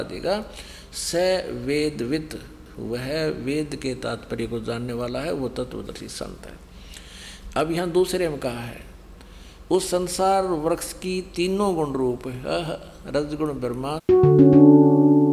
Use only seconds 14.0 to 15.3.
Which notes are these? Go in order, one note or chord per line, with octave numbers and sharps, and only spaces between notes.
F#4
D3
C#4
D4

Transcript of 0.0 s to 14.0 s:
देगा, स वेदवित वह वेद के तात्पर्य को जानने वाला है, वो तत्वदर्शी संत है। अब यहाँ दूसरे में कहा है उस संसार वृक्ष की तीनों गुण रूप रजगुण, ब्रह्मा,